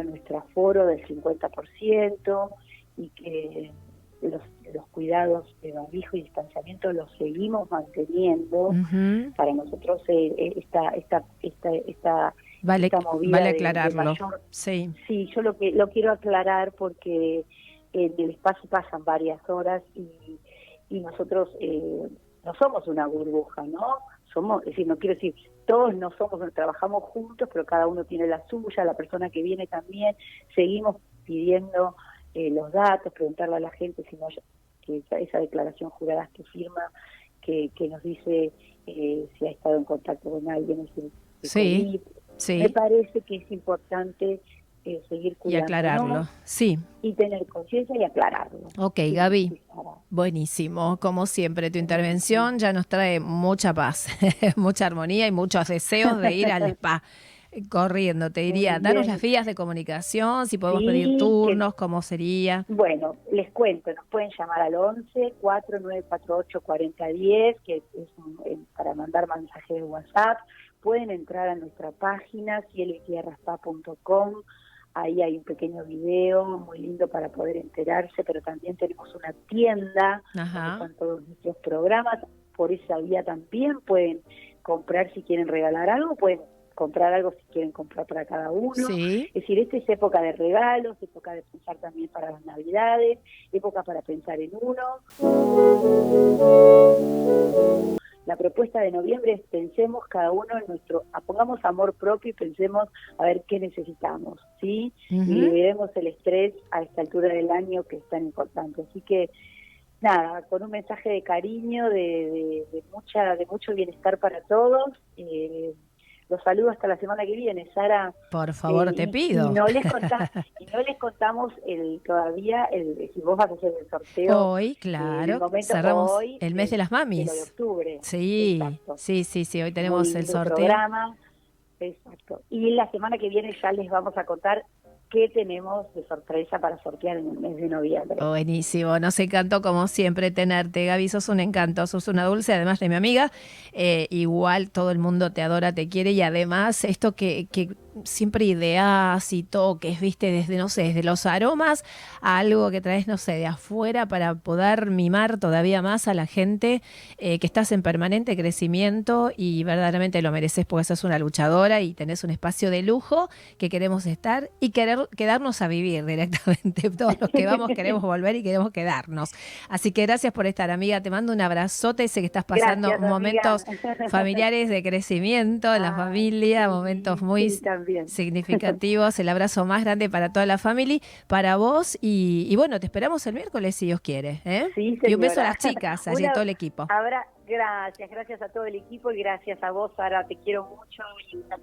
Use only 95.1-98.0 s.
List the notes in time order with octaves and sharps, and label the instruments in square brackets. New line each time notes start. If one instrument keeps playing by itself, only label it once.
[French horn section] B2 G#3 B3 C#4 E4
G#4 B4
E2 B2 G#3 B3 A4 C#5
G#4 B4
D2 D3 A3 A4 C#5
D2 D3 A3
G#4 B4
F#2 E3 A3 A4 C#5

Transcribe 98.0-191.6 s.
La propuesta de noviembre es pensemos cada uno en nuestro, pongamos amor propio y pensemos a ver qué necesitamos, ¿sí? Y liberemos el estrés a esta altura del año que es tan importante. Así que nada, con un mensaje de cariño, de, de, mucha, de mucho bienestar para todos. Eh, los saludo hasta la semana que viene, Sara. Por favor, te pido. Y no, les y no les contamos el todavía, el, si vos vas a hacer el sorteo. Hoy, claro. Cerramos hoy, el mes de las mamis. de octubre. Sí, sí, sí, sí, hoy tenemos el sorteo. Programa. Exacto. Y la semana que viene ya les vamos a contar qué tenemos de sorpresa para sortear en el mes de noviembre. Buenísimo, nos encantó como siempre tenerte, Gaby, sos un encanto, sos una dulce, además de mi amiga, eh, igual todo el mundo te adora, te quiere y además esto que, que siempre ideas y toques, viste, desde, no sé, desde los aromas a algo que traes, no sé, de afuera para poder mimar todavía más a la gente eh, que estás en permanente crecimiento y verdaderamente lo mereces porque sos una luchadora y tenés un espacio de lujo que queremos estar y querer quedarnos a vivir directamente. Todos los que vamos queremos volver y queremos quedarnos. Así que gracias por estar, amiga. Te mando un abrazote. Sé que estás pasando momentos familiares de crecimiento en la familia, momentos muy significativos. El abrazo más grande para toda la familia, para vos y, bueno, te esperamos el miércoles si Dios quiere. ¿eh? y un beso a las chicas, allí a todo el equipo. Gracias, gracias a todo el equipo y gracias a vos, Sara. Te quiero mucho y un